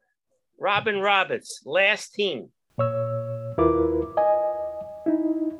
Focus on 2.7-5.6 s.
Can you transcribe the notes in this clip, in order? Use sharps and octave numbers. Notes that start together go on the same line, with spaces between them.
A#2 C#5 E6
D#2 E4 F4 A#4 B4 D6
D#5 G#5
D#4 E4